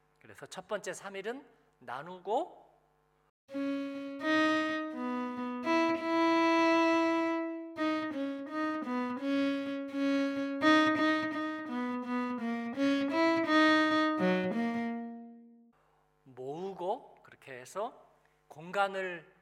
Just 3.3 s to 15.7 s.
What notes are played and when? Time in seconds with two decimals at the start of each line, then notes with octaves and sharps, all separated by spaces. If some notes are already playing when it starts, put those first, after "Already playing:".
3.52 C#4
4.22 D#4
4.94 B3
5.64 E4
6.01 E4
7.78 D#4
8.14 C#4
8.50 D#4
8.85 B3
9.20 C#4
9.92 C#4
10.62 D#4
10.98 D#4
11.34 D#4
11.69 B3
12.05 B3
12.41 A#3
12.76 C#4
13.12 E4
13.47 D#4
14.19 F#3
14.55 A#3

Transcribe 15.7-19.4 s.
모으고 그렇게 해서 공간을